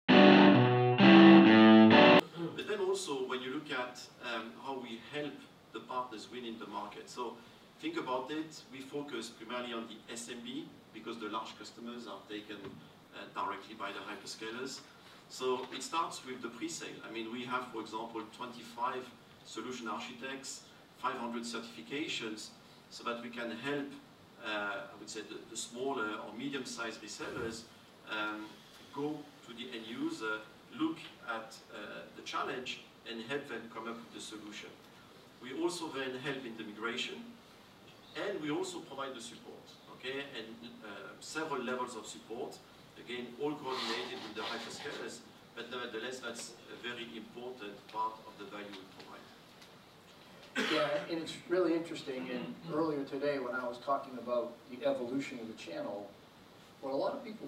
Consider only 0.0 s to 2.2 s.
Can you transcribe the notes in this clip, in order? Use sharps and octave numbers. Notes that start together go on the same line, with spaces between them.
G3 B3 D4 F#4
B2
G3 C#4 E4
A2
F#3 B3 D4 F#4